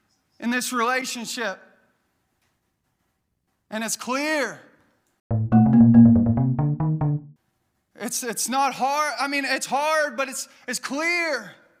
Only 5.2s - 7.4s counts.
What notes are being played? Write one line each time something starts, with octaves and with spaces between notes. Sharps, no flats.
A2
A#2 A3
C3
A#3
A#2
A#2 A#3
A2
G2
A2
C3
D3
D#3
D3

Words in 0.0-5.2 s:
in this relationship? And it's clear